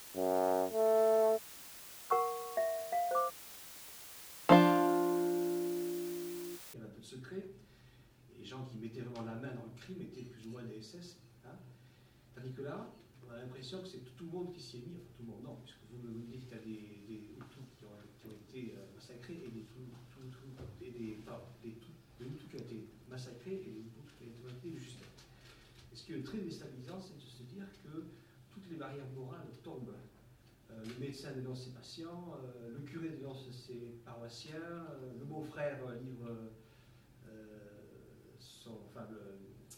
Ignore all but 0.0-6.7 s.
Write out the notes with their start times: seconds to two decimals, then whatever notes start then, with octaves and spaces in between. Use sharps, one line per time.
0.16 F#2
0.73 A3
2.10 A#4 F#5 C#6 E6
2.57 E5
2.92 F5
3.11 C5 D6
4.49 F3 D4 F4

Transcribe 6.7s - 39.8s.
y avait un peu de secret. Et les gens qui mettaient vraiment la main dans le crime étaient plus ou moins des SS. Hein. Tandis que là, on a l'impression que c'est tout le monde qui s'y est mis, enfin tout le monde, non, puisque vous me dites qu'il y a des, des Hutus qui ont, été euh, massacrés et des, Hutus qui ont été massacrés et des Hutus qui ont été juste. Et ce qui est très déstabilisant, c'est de se dire que toutes les barrières morales tombent. Euh, le médecin dénonce ses patients, euh, le curé dénonce ses paroissiens, euh, le beau-frère livre son,